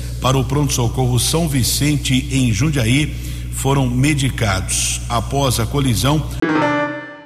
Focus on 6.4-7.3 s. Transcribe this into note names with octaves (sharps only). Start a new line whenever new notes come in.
E3
D#3
C3
D4